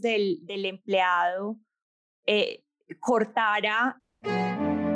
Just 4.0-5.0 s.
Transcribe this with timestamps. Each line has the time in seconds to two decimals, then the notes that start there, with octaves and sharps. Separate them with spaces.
4.25 A#2 F#3 B3 G#4
4.56 F2 D3 F3 A3 D4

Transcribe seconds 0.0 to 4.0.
del, empleado eh, cortara